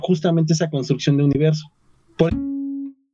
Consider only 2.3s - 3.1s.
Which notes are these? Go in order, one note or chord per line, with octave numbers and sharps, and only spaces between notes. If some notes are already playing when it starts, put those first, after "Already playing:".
C#4